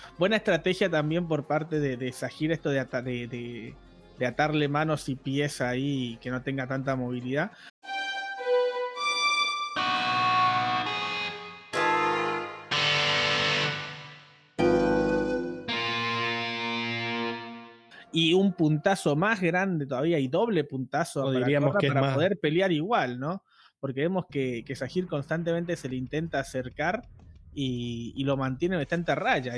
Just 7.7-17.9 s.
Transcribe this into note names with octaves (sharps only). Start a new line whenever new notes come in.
G5
B4
D6
D#4 F#4
C#6
F2 G#4
G#2 D#3 F4 G#4 A4 B4 D#5 A5
D3 B3
G#1 F3 B4 G5
A#3 F4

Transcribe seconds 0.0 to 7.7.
Buena estrategia también por parte de, de Sajir esto de, ata- de, de- de atarle manos y pies ahí que no tenga tanta movilidad.